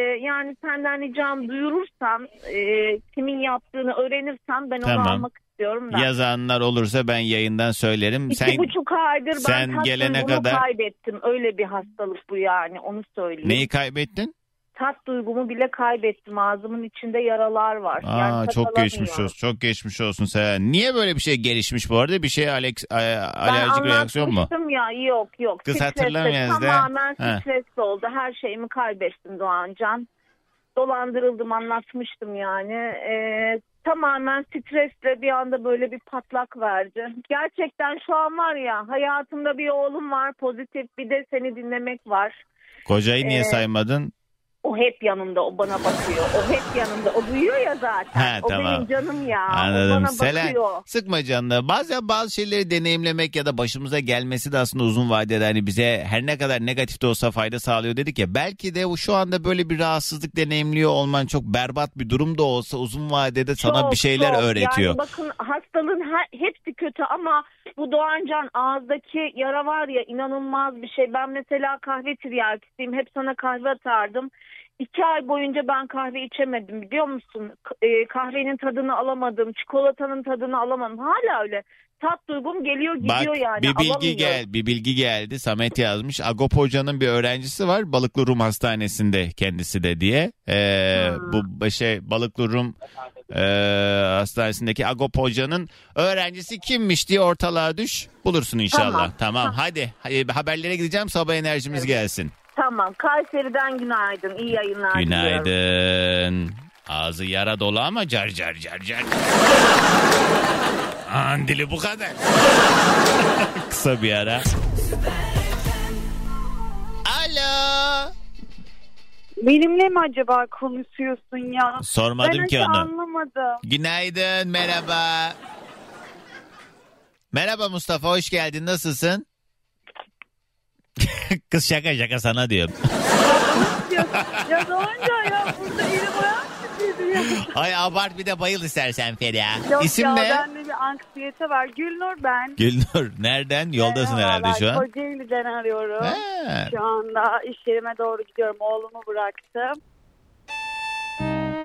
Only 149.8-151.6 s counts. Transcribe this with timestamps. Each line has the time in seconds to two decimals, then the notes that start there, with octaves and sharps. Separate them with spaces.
150.49 A5
151.20 C2 D#4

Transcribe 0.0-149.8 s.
yani senden ricam duyurursan e, kimin yaptığını öğrenirsem ben Tamam. onu almak istiyorum da. Yazanlar olursa ben yayından söylerim. İki Sen buçuk aydır ben sen gelene kadar- kaybettim. Öyle bir hastalık bu yani onu söyleyeyim. neyi kaybettin? Tat duygumu bile kaybettim. Ağzımın içinde yaralar var. Aa yani çok geçmiş olsun. Çok geçmiş olsun sen. Niye böyle bir şey gelişmiş bu arada? Bir şey Alex, a- alerjik ben reaksiyon mu? anlatmıştım ya yok yok. Kız Stresle, hatırlamıyoruz da. Tamamen He. stresli oldu. Her şeyimi kaybettim Doğancan. Dolandırıldım anlatmıştım yani. Ee, tamamen stresle bir anda böyle bir patlak verdi. Gerçekten şu an var ya hayatımda bir oğlum var pozitif bir de seni dinlemek var. Kocayı niye Ee, saymadın? O hep yanımda o bana bakıyor. O hep yanımda. O duyuyor ya zaten. Ha, o tamam. benim canım ya. O Anladım. bana Selen bakıyor. sıkma canını. Bazen bazı şeyleri deneyimlemek ya da başımıza gelmesi de aslında uzun vadede hani bize her ne kadar negatif de olsa fayda sağlıyor dedik ya. Belki de şu anda böyle bir rahatsızlık deneyimliyor olman çok berbat bir durum da olsa uzun vadede sana Çok, bir şeyler çok. öğretiyor. Yani bakın hastalığın her, hepsi kötü ama bu Doğancan ağızdaki yara var ya inanılmaz bir şey. Ben mesela kahve tiryakisiyim. Hep sana kahve atardım. İki ay boyunca ben kahve içemedim biliyor musun? E, kahvenin tadını alamadım. Çikolatanın tadını alamadım. Hala öyle. Tat duygum geliyor Bak gidiyor yani. bir bilgi gel bir bilgi geldi Samet yazmış Agop Hoca'nın bir öğrencisi var Balıklı Rum Hastanesi'nde kendisi de diye Ee, bu şey Balıklı Rum e, Hastanesi'ndeki Agop Hoca'nın öğrencisi kimmiş diye ortalığa düş bulursun inşallah tamam, Tamam. hadi Hadi haberlere gideceğim sabah enerjimiz gelsin Tamam. Kayseri'den günaydın. İyi yayınlar diliyorum. günaydın ağzı yara dolu ama car car car car An dili bu kadar kısa bir ara Alo. Benimle mi acaba konuşuyorsun ya? Sormadım ben ki onu. anlamadım. Günaydın, merhaba. Merhaba Mustafa, hoş geldin. Nasılsın? Kız şaka şaka sana diyorum. ya, ya Doğanca ya burada elim ayağım titredi ya. Ay abart bir de bayıl istersen Feriha. Yok İsim ya ne? bende bir anksiyete var. Gülnur ben. Gülnur. Nereden? Yoldasın Merhabalar, herhalde şu an. Kocaeli'den arıyorum. Ha, Şu anda iş yerime doğru gidiyorum. Oğlumu bıraktım.